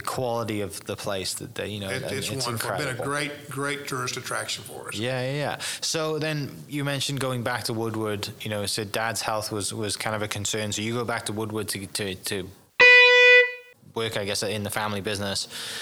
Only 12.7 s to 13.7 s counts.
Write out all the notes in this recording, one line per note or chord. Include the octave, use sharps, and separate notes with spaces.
B4